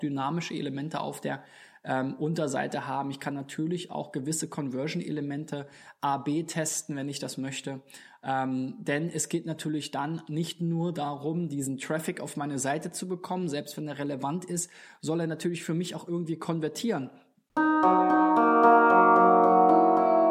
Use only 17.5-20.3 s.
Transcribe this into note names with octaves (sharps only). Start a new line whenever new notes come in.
D#4
F#3
D#4
A#3
A#3
F#3
F#3
F#3
E4
E4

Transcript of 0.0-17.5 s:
dynamische Elemente auf der ähm, Unterseite haben. Ich kann natürlich auch gewisse Conversion-Elemente AB testen, wenn ich das möchte. Ähm, denn es geht natürlich dann nicht nur darum, diesen Traffic auf meine Seite zu bekommen, selbst wenn er relevant ist, soll er natürlich für mich auch irgendwie konvertieren.